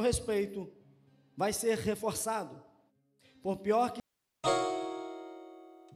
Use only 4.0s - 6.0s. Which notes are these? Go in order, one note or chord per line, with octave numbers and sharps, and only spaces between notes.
D#4 E4 F#4 A#4 C#5 F5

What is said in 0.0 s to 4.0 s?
respeito vai ser reforçado. Por pior que